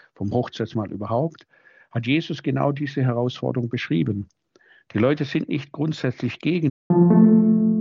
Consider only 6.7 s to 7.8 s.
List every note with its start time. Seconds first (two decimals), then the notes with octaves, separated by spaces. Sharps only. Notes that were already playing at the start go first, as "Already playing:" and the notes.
6.90 F3
7.10 A3